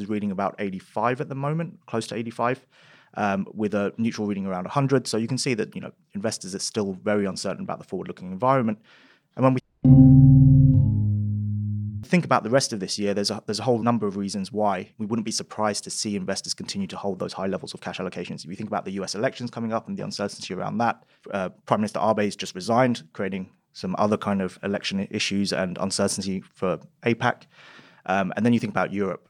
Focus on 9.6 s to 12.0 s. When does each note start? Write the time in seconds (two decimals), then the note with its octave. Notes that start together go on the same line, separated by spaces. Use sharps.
9.85 D#1 C#3 C4
10.73 G#2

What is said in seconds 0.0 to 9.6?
is reading about 85 at the moment, close to 85. Um, with a neutral reading around 100. So you can see that you know investors are still very uncertain about the forward-looking environment. And when we